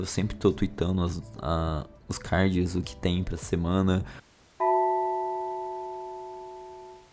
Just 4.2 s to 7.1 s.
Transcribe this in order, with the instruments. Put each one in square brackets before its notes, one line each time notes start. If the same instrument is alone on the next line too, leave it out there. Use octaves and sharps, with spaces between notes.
[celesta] F#4 E5 A5 B5 B6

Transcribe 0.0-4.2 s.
eu sempre estou tweetando as, uh, os cards, o que tem pra semana,